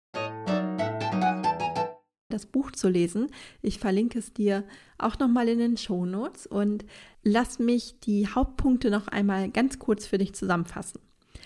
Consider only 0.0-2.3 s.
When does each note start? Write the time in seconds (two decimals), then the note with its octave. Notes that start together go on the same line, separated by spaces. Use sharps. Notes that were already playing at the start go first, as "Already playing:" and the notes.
0.14 A2 C#5 D#5
0.46 F#3 A#3 D#4 D5 E5
0.78 A2 E5 F#5
1.00 G5 A5
1.12 F#3 A#3 D#4
1.21 F#5 G#5
1.43 E2 G5 A5
1.60 G#5 A#5
1.76 E3 G5 A5